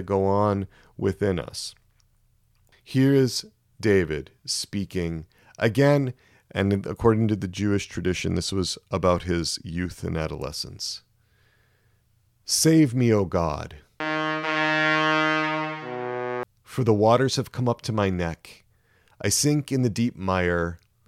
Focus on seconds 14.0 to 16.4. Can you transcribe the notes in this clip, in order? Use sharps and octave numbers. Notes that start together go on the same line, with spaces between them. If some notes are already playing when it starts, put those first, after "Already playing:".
Already playing: D#3
D#3
B2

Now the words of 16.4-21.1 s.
for the waters have come up to my neck. I sink in the deep mire